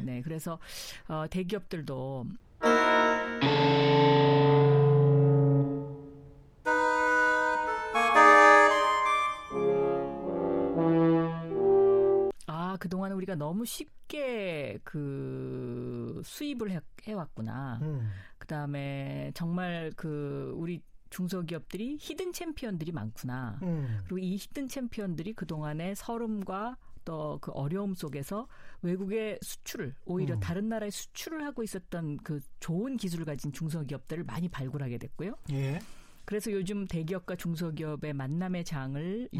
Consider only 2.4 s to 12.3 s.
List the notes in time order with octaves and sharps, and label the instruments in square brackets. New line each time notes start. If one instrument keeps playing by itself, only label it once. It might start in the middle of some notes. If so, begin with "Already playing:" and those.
[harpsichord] A#3 C5 [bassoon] D#4 [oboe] E4 [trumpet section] F#4 A#4
[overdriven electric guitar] C#3 A4
[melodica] D#4 B4
A4
A#3 G#5 C#6
D#4 G#4 D5
C6
D6
[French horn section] C#3 F3 G#3 G#4
G2 F3 C#4
E3
A#2 G4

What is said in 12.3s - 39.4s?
아 그동안 우리가 너무 쉽게 그 수입을 해, 해왔구나. 음. 그 다음에 정말 그 우리 중소기업들이 hidden champion들이 많구나. 음. 그리고 이 hidden champion들이 그동안의 설움과 또 그 어려움 속에서 외국의 수출을 오히려 음. 다른 나라에 수출을 하고 있었던 그 좋은 기술을 가진 중소기업들을 많이 발굴하게 됐고요. 예. 그래서 요즘 대기업과 중소기업의 만남의 장을 음.